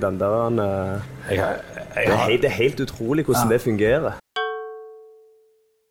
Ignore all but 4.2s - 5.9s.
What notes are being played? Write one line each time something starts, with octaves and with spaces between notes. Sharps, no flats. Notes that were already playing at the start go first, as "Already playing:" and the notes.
A4 F#5 C#6 G6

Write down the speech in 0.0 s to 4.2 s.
den der uh, Jeg, det er, helt, det er helt utrolig hvordan det fungerer.